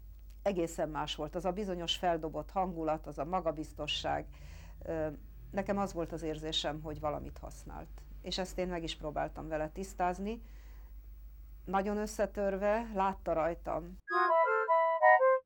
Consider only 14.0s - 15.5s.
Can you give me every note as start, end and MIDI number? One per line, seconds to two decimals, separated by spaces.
14.09 14.27 65
14.09 14.27 66
14.09 14.27 87
14.09 14.27 92
14.28 14.43 76
14.28 14.43 83
14.45 14.62 69
14.45 14.62 72
14.45 14.62 89
14.67 14.96 76
14.67 14.96 83
15.00 15.15 75
15.00 15.15 78
15.00 15.15 82
15.00 15.15 83
15.18 15.34 72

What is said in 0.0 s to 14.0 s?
egészen más volt. Az a bizonyos feldobott hangulat, az a magabiztosság. Nekem az volt az érzésem, hogy valamit használt. És ezt én meg is próbáltam vele tisztázni, nagyon összetörve, látta rajtam.